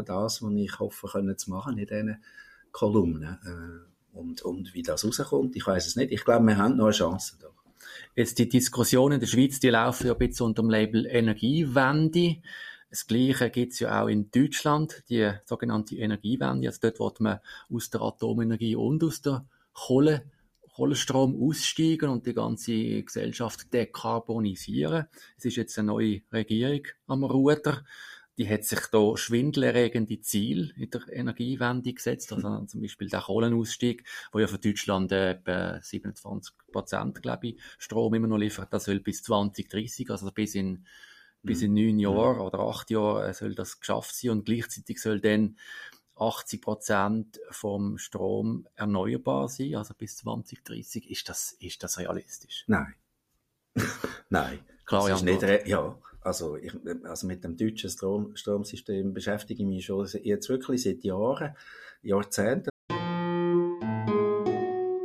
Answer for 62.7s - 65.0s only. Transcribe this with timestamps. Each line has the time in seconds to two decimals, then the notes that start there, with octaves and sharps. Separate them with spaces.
62.90 F3
63.81 A2
64.07 G#3
64.46 F#4